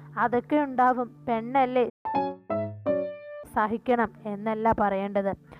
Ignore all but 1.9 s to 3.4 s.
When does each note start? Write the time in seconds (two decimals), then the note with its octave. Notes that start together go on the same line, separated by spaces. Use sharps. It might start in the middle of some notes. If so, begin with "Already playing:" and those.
2.05 A5
2.14 F#3 C#4 G#5
2.50 G#2 E5
2.86 F#3 C#4 D5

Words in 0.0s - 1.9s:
അതൊക്കെ ഉണ്ടാവും പെണ്ണല്ലേ